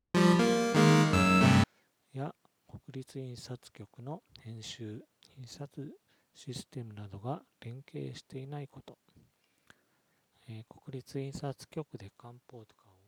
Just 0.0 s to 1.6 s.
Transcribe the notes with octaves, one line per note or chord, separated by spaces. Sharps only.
F3 G3
A#3
D#3 G#3 A#3
F#2 E6
G2 C3 A3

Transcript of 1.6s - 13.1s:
や国立印刷局の編集印刷システムなどが連携していないこと、えー、国立印刷局で漢方とかを